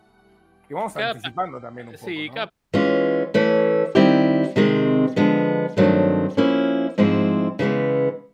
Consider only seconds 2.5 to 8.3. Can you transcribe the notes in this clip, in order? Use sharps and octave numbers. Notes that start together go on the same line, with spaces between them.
E3 G#3 C#4 F4
E3 A3 C#4
D#3 G3 C4 E4 G4
C3 D#3 G#3 C4
D3 F3 G#3 B3
G2 D#3 F#3 A3 C4
F3 A#3 C#4 E4
G#2 F3 G#3 C4 E4
C#3 E3 G#3 B3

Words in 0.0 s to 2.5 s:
Que vamos Cada- anticipando también un poco. Sí, ¿no? cada